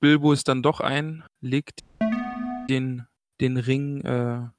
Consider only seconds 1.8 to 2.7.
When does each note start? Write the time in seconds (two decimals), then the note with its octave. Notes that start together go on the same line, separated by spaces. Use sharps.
2.01 A3
2.12 B3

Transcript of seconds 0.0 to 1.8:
Bilbo es dann doch ein, legt